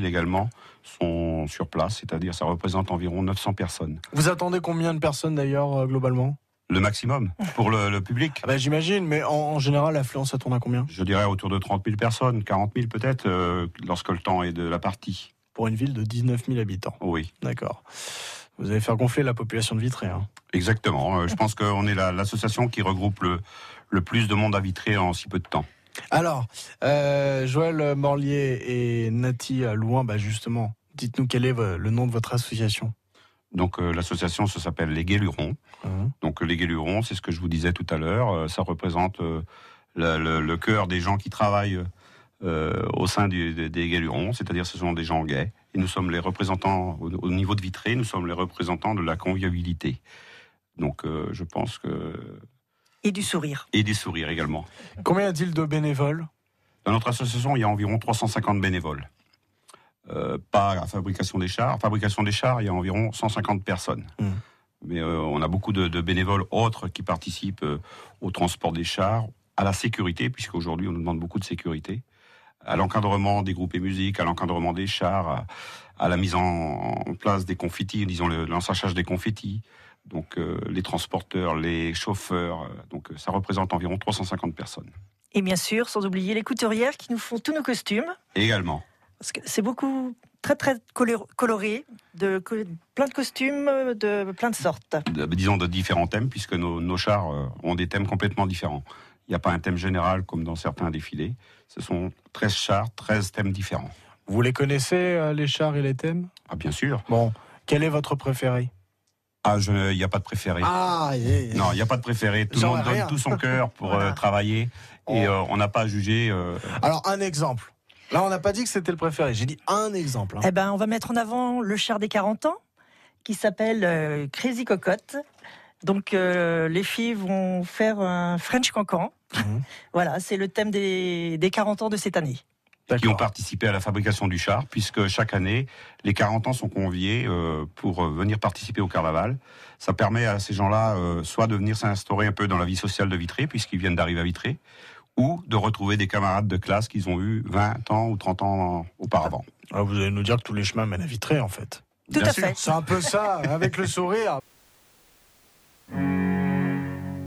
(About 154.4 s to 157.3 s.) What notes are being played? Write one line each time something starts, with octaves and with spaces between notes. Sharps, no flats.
F#2 C#3 F#3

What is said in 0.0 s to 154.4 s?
également sont sur place, c'est-à-dire ça représente environ 900 personnes. Vous attendez combien de personnes d'ailleurs globalement? Le maximum pour le, le public. Ah bah, J'imagine, mais en, en général, l'affluence, ça tourne à combien? Je dirais autour de 30 000 personnes, 40 000 peut-être, euh, lorsque le temps est de la partie. Pour une ville de 19 000 habitants. Oui, D'accord. Vous allez faire gonfler la population de Vitré. Hein. exactement. Euh, je pense qu'on est la- l'association qui regroupe le, le plus de monde à Vitré en si peu de temps. Alors, euh, Joël Morlier et Nati Louin, bah justement, dites-nous quel est le nom de votre association. Donc euh, l'association ça s'appelle les Guélurons. Mhm. Donc les Guélurons, c'est ce que je vous disais tout à l'heure. euh, ça représente le, cœur des gens qui travaillent au sein du- des- des Guélurons, c'est-à-dire ce sont des gens gays. Et nous sommes les représentants au, au niveau de Vitré, nous sommes les représentants de la convivialité. Donc euh, je pense que Et du sourire. et des sourires également. Combien y a-t-il de bénévoles? Dans notre association, il y a environ 350 bénévoles. Euh, pas à fabrication des chars. Fabrication des chars, il y a environ 150 personnes. Mm. Mais euh, on a beaucoup de, de bénévoles autres qui participent euh, au transport des chars, à la sécurité, puisqu'aujourd'hui on nous demande beaucoup de sécurité, à l'encadrement des groupes et musiques, à l'encadrement des chars, à, à la mise en, en place des confettis, disons le l'ensachage des confettis, donc euh, les transporteurs, les chauffeurs. euh, donc euh, ça représente environ 350 personnes. Et bien sûr, sans oublier les couturières qui nous font tous nos costumes. Également. Parce que c'est beaucoup, très très color- coloré, de, plein de costumes de plein de sortes. de- disons de différents thèmes, puisque nos, nos chars ont des thèmes complètement différents. Il n'y a pas un thème général comme dans certains défilés. Ce sont 13 chars, 13 thèmes différents. Vous les connaissez, euh, les chars et les thèmes? Ah, bien sûr. Bon, quel est votre préféré? Ah, je- il n'y a pas de préféré. Ah, yeah, yeah. Non, il n'y a pas de préféré. Tout le monde donne tout son cœur pour Voilà. euh, travailler. Et Oh. euh, on n'a pas à juger. euh, Alors, un exemple. Là, on n'a pas dit que c'était le préféré. J'ai dit un exemple. hein. Eh ben, on va mettre en avant le char des 40 ans, qui s'appelle euh, Crazy Cocotte. Donc, euh, les filles vont faire un French Cancan. Mhm. Voilà, c'est le thème des, des 40 ans de cette année. qui ont participé à la fabrication du char, puisque chaque année, les 40 ans sont conviés euh, pour euh, venir participer au carnaval. Ça permet à ces gens-là euh, soit de venir s'instaurer un peu dans la vie sociale de Vitré, puisqu'ils viennent d'arriver à Vitré, ou de retrouver des camarades de classe qu'ils ont eu 20 ans ou 30 ans auparavant. Ah, vous allez nous dire que tous les chemins mènent à Vitré, en fait. Tout Bien à sûr. fait. C'est un peu ça, avec le sourire.